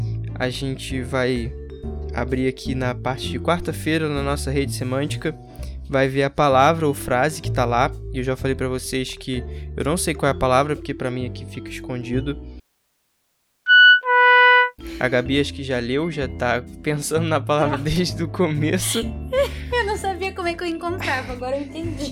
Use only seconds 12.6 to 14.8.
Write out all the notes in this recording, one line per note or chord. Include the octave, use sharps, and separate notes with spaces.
F#6
B4